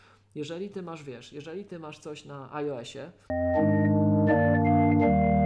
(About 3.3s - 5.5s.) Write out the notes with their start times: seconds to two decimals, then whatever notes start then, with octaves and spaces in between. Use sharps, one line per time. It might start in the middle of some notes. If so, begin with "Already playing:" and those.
Already playing: F2 C4 D#5
3.55 G#2 D#3 G#3 D4
4.28 G2 D#3 A#3 D4 D5
4.65 F5
5.01 D#2 D#3 G3 F5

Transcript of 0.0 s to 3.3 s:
Jeżeli ty masz, wiesz, jeżeli ty masz coś na iOSie